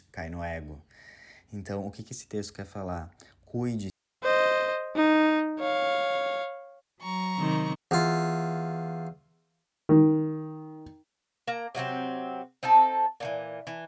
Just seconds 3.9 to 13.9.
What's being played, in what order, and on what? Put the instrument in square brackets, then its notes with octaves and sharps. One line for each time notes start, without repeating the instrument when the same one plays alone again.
[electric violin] C5 D#5
D#4
C#5 F5
[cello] F#3 [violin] A#5 C#6
[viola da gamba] C3 D#3 C4
[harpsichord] E2 F4
[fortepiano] D#3
[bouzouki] A#3 A#5
C3 F#3 A#3 C4
C4 D#4 A4 A5
A#2 D#3 E3
E3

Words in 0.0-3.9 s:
cai no ego. Então, o que, que esse texto quer falar? Cuide